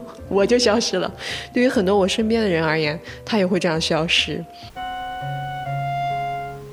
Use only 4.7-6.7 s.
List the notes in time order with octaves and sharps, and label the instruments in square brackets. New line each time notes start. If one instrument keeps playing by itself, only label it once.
[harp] C4 [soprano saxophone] F#5
[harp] C#3
[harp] C#3 [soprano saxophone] F5
[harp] G#3